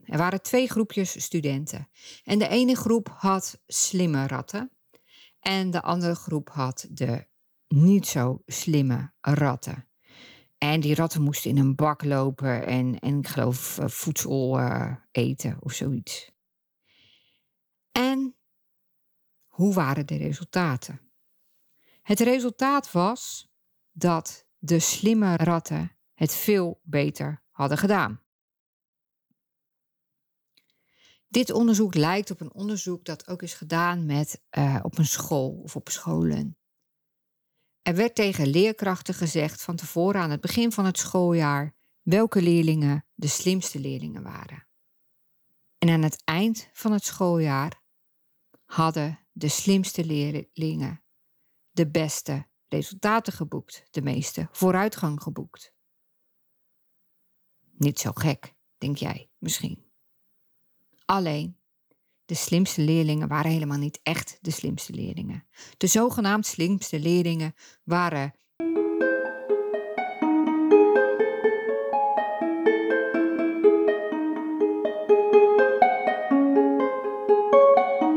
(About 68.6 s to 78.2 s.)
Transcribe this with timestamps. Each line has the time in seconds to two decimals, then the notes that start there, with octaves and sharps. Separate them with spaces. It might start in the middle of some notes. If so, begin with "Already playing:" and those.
Already playing: E4
68.76 G#4
69.01 C5
69.25 A5
69.49 G#4
69.74 D#5
69.98 F#5
70.22 D#4
70.47 D#4
70.71 G#4
70.95 C5
71.19 A4
71.44 A4
71.69 C#5
71.93 G#5
72.17 D#5
72.41 E4
72.66 A4
72.90 C5
73.14 E4
73.39 E4
73.64 G#4
73.88 D#5
74.12 D#4
74.36 D#4
74.60 G#4
74.85 D#5
75.09 G#4
75.33 G#4
75.58 C5
75.82 F#5
76.07 D#5
76.31 C#4
76.55 G#4
76.80 C5
77.04 G#4
77.29 G#4
77.53 C#5
77.77 F#5
78.01 D#4